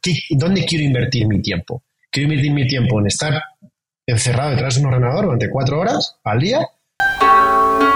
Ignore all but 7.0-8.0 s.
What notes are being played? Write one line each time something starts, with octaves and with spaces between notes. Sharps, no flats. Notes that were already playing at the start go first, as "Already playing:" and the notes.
Already playing: G5
A3 C#4 G4
C#4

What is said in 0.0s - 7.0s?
¿dónde quiero invertir mi tiempo? ¿Quiero invertir mi tiempo en estar encerrado detrás de un ordenador durante cuatro horas al día?